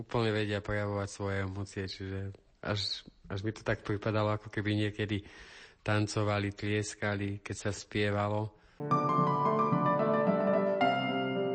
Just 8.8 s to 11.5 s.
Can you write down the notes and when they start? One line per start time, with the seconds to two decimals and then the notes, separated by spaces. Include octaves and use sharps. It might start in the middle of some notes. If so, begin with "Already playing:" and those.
Already playing: D3 A3
8.91 D3 D6
9.09 C6
9.18 D3
9.27 B5
9.45 A3 C6
9.59 D6
9.72 D3 B5
9.86 D5
9.99 A3 E5
10.14 D5
10.27 G2 E5
10.40 E5
10.47 D5
10.53 G3 E5
10.81 C3 F5
11.08 C3
11.35 G3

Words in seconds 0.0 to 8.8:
Úplne vedia prejavovať svoje emócie, čiže až, až mi to tak pripadalo, ako keby niekedy tancovali, tlieskali, keď sa spievalo.